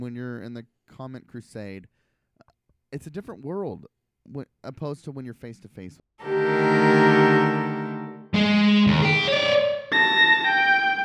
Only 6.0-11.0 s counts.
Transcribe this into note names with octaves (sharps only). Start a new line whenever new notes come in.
D3 D#3 A3 G4 A4 A#4
G#3 G#4
D#2
G#4 G5
C#5 D5
A5 A#6
G5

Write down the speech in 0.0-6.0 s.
when you're in the comment crusade it's a different world wh- opposed to when you're face to face